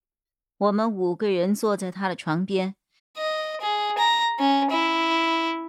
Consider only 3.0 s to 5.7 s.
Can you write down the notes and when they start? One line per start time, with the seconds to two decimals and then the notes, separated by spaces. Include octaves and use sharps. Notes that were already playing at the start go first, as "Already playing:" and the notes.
3.17 D#5
3.61 G#4
3.98 A#5
4.39 C#4
4.71 E4